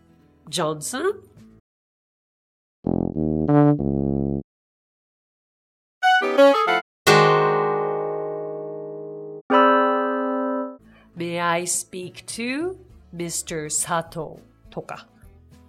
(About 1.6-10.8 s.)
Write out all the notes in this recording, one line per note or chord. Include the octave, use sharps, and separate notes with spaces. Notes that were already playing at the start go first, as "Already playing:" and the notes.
F1
D#2
D3
C#2
F#5
B3 C#4 D#4 G4
C#4
G#4 A4
F3 A3 E4 A4 F5 F#5
D#3 G#3 D4 F#4 C5
C4 G#4 C5 D5 B5 E6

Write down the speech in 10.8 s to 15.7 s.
May I speak to Mr. Sato とか。